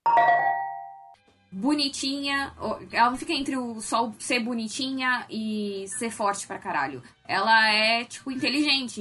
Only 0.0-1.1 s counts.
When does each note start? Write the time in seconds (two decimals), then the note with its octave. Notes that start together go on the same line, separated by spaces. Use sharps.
0.06 A#5
0.17 F5
0.28 F5
0.39 G5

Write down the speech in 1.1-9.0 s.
Bonitinha, ela não fica entre o o ser bonitinha e ser forte pra caralho. Ela é, tipo, inteligente.